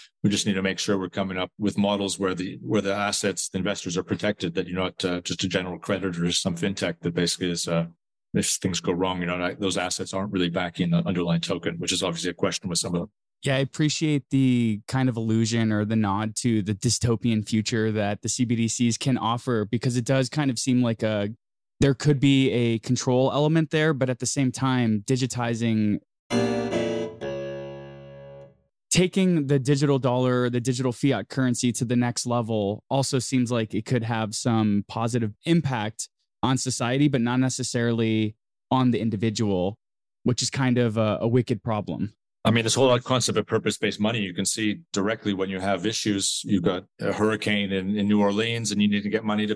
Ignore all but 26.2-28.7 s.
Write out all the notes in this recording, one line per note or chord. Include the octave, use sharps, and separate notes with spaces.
C2 A#2 A#3 B3 D4 C6
F2 A#2 E3 E4
C#2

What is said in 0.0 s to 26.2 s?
We just need to make sure we're coming up with models where the where the assets, the investors are protected. That you're not uh, just a general creditor or some fintech that basically is uh, if things go wrong, you know, those assets aren't really backing the underlying token, which is obviously a question with some of. Yeah, I appreciate the kind of illusion or the nod to the dystopian future that the CBDCs can offer because it does kind of seem like a there could be a control element there, but at the same time, digitizing